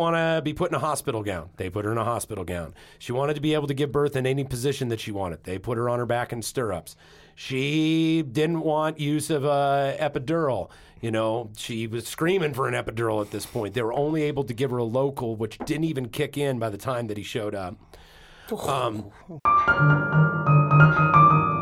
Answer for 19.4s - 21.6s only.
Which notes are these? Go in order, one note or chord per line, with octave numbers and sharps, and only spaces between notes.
D6
F6
D3
F6
D#3 F6
D3 D#6
D3 D#6
D#3 F6
D#3 D#6
D#3 D6
D#3 D#6